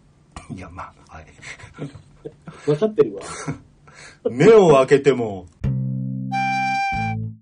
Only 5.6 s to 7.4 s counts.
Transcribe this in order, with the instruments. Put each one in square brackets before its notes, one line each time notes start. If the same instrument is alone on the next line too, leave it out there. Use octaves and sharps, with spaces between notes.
[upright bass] C3 G3
[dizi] G5
[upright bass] A1 A2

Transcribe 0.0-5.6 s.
いや、まあ、はい。分かってるわ。目を開けても